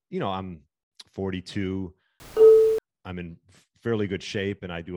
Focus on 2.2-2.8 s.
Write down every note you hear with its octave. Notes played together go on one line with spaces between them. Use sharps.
A4